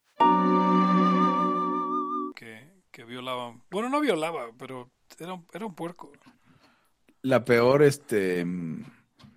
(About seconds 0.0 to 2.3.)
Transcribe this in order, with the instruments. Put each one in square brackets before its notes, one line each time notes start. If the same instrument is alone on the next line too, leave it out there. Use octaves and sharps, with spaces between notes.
[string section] F#3 C4 D5 [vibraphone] B3 D4 F#4 [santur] A#5 [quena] D6